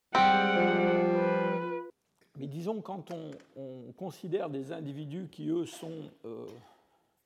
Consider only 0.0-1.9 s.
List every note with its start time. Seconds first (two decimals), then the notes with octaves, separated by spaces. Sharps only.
0.15 G3 G#3 C4 G4 F#5
0.56 F3
1.16 F4 B4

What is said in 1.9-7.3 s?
Mais disons, quand on, considère des individus qui, eux, sont euh,